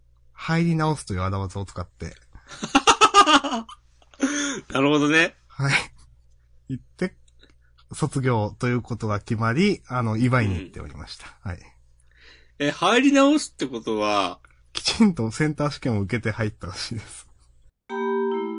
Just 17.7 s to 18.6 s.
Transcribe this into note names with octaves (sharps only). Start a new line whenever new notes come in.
A#3 G4 G5 A#5 B5
A3 E4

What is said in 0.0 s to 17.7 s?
入り直すというあだ技を使って、なるほどね。はい。行って、卒業ということが決まり、あの、祝いに行っておりました。はい。え、入り直すってことは、きちんとセンター試験を受けて入ったらしいです。